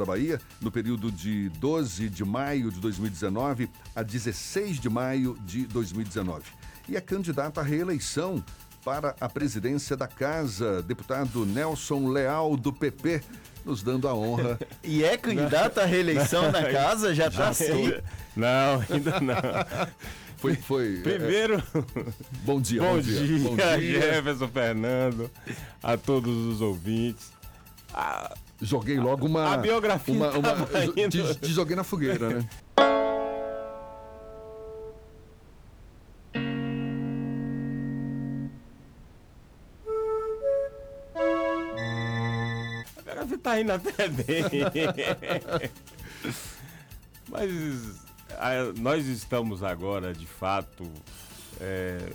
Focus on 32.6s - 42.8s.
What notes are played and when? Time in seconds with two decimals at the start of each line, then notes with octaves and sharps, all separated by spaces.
32.78 A3 C#4 F5
36.35 C#3 A#3
39.84 A4
40.42 C#5
41.15 E4 C#5
41.76 A#2 A6 B6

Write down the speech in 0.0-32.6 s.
da Bahia no período de 12 de maio de 2019 a 16 de maio de 2019. E é candidato à reeleição para a presidência da casa, deputado Nelson Leal, do PP, nos dando a honra. e é candidato à reeleição na casa? Já está assim? Não, ainda não. Foi, foi. É, Primeiro. É... Bom dia, bom, bom dia. dia. Bom dia, Jefferson Fernando, a todos os ouvintes. A... Joguei logo uma. A biografia. Uma, uma, te, te, joguei na fogueira, né?